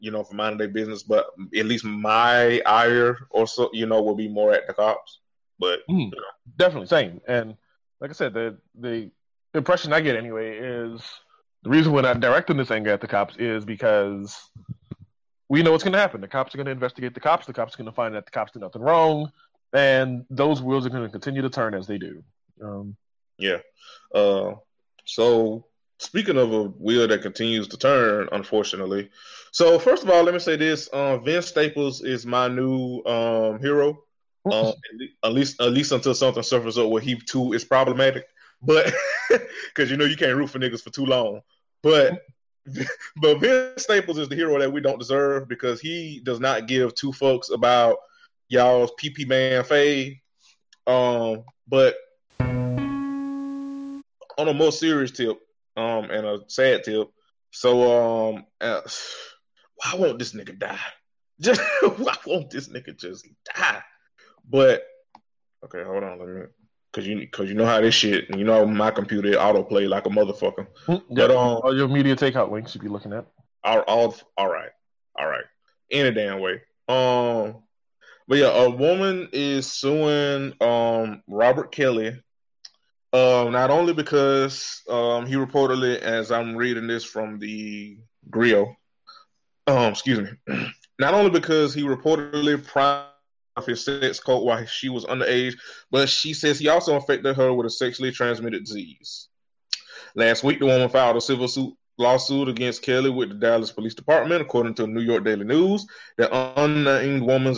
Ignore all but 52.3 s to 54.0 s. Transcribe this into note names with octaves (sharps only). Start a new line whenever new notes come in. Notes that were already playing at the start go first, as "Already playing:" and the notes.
B2
C#4